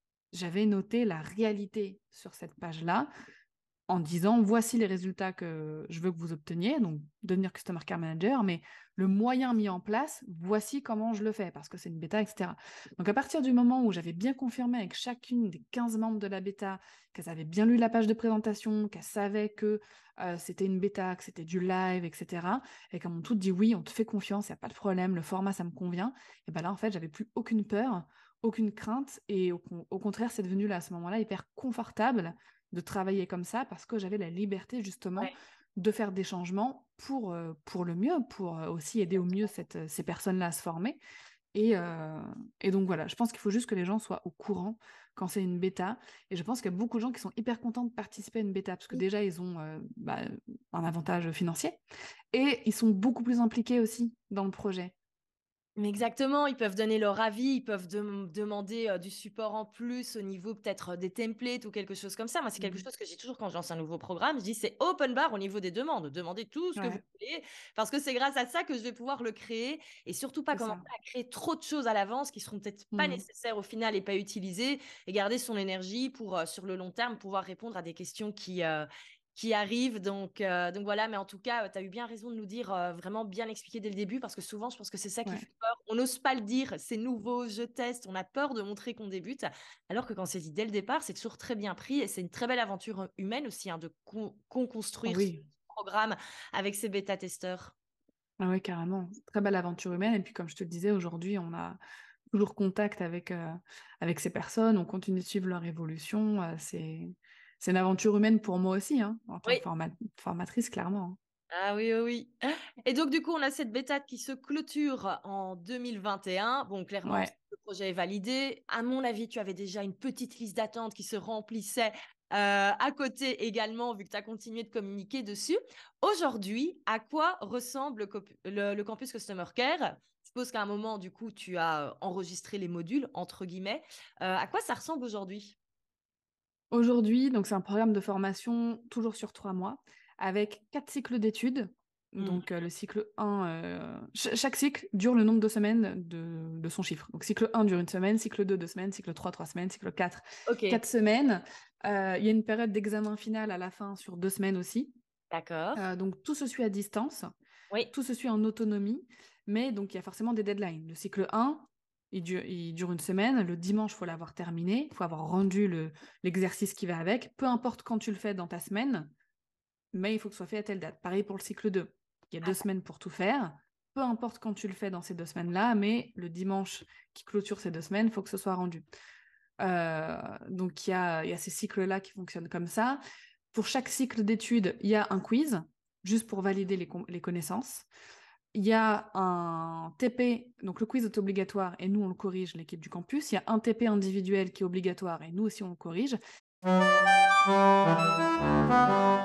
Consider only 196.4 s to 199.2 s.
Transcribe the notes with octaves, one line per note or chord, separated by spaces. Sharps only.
F#3
D5
G5
D6
G3
E3
E6
E4
D2
B3
G3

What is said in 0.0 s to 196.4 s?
J'avais noté la réalité sur cette page-là en disant voici les résultats que je veux que vous obteniez, donc devenir Customer Care Manager, mais le moyen mis en place, voici comment je le fais, parce que c'est une bêta, etc. Donc à partir du moment où j'avais bien confirmé avec chacune des 15 membres de la bêta qu'elles avaient bien lu la page de présentation, qu'elles savaient que euh, c'était une bêta, que c'était du live, etc., et qu'elles m'ont toutes dit oui, on te fait confiance, il n'y a pas de problème, le format, ça me convient, et bien là, en fait, j'avais plus aucune peur, aucune crainte, et au, au contraire, c'est devenu là, à ce moment-là, hyper confortable de travailler comme ça parce que j'avais la liberté justement de faire des changements pour, euh, pour le mieux, pour euh, aussi aider au mieux cette, euh, ces personnes-là à se former. Et, et, donc voilà, je pense qu'il faut juste que les gens soient au courant quand c'est une bêta. Et je pense qu'il y a beaucoup de gens qui sont hyper contents de participer à une bêta parce que déjà, ils ont bah, un avantage financier et ils sont beaucoup plus impliqués aussi dans le projet. Mais exactement, ils peuvent donner leur avis, ils peuvent demander euh, du support en plus au niveau peut-être des templates ou quelque chose comme ça. Moi, c'est quelque mmh chose que j'ai toujours quand je lance un nouveau programme. Je dis c'est open bar au niveau des demandes. Demandez tout ce que vous voulez parce que c'est grâce à ça que je vais pouvoir le créer et surtout pas commencer à créer trop de choses à l'avance qui seront peut-être pas mmh nécessaires au final et pas utilisées et garder son énergie pour euh, sur le long terme pouvoir répondre à des questions qui, qui arrive. Donc, euh, donc voilà, mais en tout cas, tu as eu bien raison de nous dire, euh, vraiment bien expliquer dès le début, parce que souvent, je pense que c'est ça qui fait peur. On n'ose pas le dire, c'est nouveau, je teste, on a peur de montrer qu'on débute, alors que quand c'est dit dès le départ, c'est toujours très bien pris et c'est une très belle aventure humaine aussi hein, de con construire ce programme avec ces bêta-testeurs. Ah oui, carrément. Très belle aventure humaine. Et puis, comme je te le disais, aujourd'hui, on a toujours contact avec, euh, avec ces personnes, on continue de suivre leur évolution. c'est c'est une aventure humaine pour moi aussi, hein, en tant que formatrice, clairement. Hein. Ah oui, oui, oui. Et donc, du coup, on a cette bêta qui se clôture en 2021. Bon, clairement, le projet est validé. À mon avis, tu avais déjà une petite liste d'attente qui se remplissait euh, à côté également, vu que tu as continué de communiquer dessus. Aujourd'hui, à quoi ressemble le, campus Customer Care? Je suppose qu'à un moment, du coup, tu as enregistré les modules, entre guillemets. Euh, à quoi ça ressemble aujourd'hui? Aujourd'hui, donc c'est un programme de formation toujours sur trois mois, avec quatre cycles d'études. Mmh. Donc euh, le cycle 1, euh, chaque cycle dure le nombre de semaines de, son chiffre. Donc cycle 1 dure une semaine, cycle 2 deux semaines, cycle 3 trois semaines, cycle 4 quatre semaines. Euh, il y a une période d'examen final à la fin sur deux semaines aussi. D'accord. donc tout se suit à distance. Oui. Tout se suit en autonomie, mais donc il y a forcément des deadlines. Le cycle 1, il dure, une semaine. Le dimanche, il faut l'avoir terminé. Il faut avoir rendu l'exercice qui va avec. Peu importe quand tu le fais dans ta semaine, mais il faut que ce soit fait à telle date. Pareil pour le cycle 2. Il y a deux semaines pour tout faire. Peu importe quand tu le fais dans ces deux semaines-là, mais le dimanche qui clôture ces deux semaines, il faut que ce soit rendu. Euh, donc il y a, ces cycles-là qui fonctionnent comme ça. Pour chaque cycle d'études, il y a un quiz, juste pour valider les connaissances. Il y a un TP, donc le quiz est obligatoire et nous on le corrige, l'équipe du campus. Il y a un TP individuel qui est obligatoire et nous aussi on le corrige.